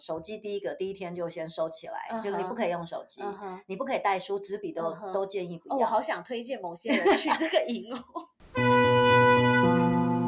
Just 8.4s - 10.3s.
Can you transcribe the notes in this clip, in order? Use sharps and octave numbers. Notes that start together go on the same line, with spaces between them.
B2 B4
B2
B2
B2
F3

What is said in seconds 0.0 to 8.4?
手机第一个第一天就先收起来，就是你不可以用手机，你不可以带书，纸笔都都建议不要。我好想推荐某些人去这个营哦。